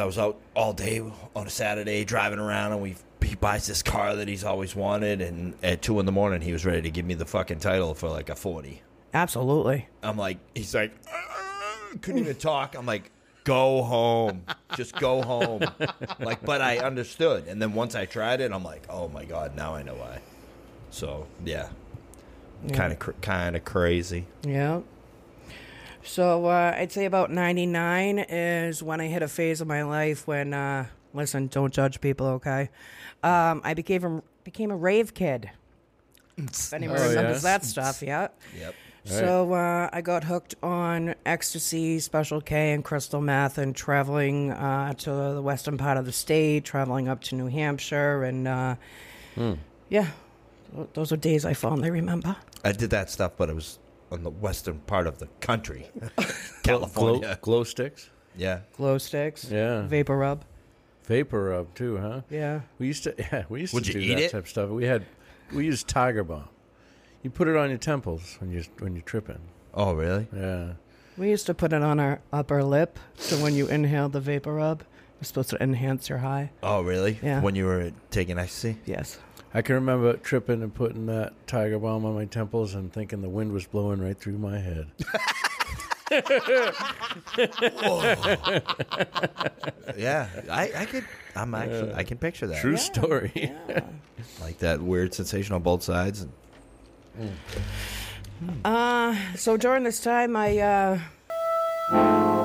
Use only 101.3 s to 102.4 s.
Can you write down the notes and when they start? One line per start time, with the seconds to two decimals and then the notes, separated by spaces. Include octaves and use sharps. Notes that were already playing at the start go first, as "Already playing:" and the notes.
Already playing: E5
101.90 G#2 F3 A3 C4